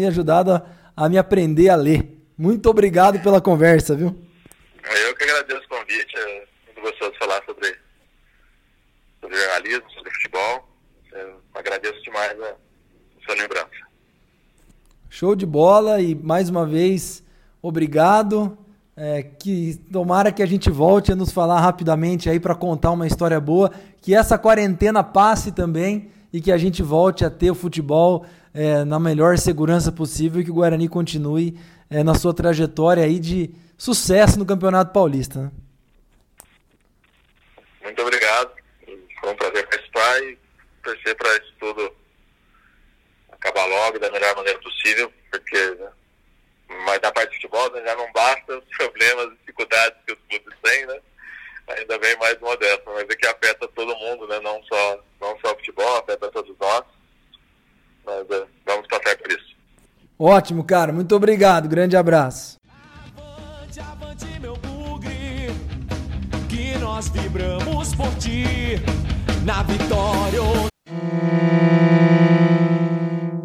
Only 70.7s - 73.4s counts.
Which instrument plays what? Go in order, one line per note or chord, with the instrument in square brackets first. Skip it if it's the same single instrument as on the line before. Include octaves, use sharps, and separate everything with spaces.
[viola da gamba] E3 F3